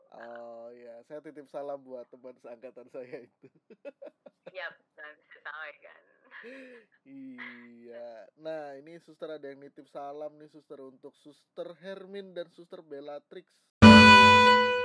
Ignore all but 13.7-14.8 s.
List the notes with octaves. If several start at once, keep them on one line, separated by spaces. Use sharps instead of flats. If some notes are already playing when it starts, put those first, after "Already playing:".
G2 A3 B4 F#6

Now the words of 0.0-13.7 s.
Oh iya, saya titip salam buat teman seangkatan saya itu. Siap, nanti saya sampaikan. Iya. Nah, ini suster ada yang nitip salam nih suster untuk suster Hermin dan suster Bellatrix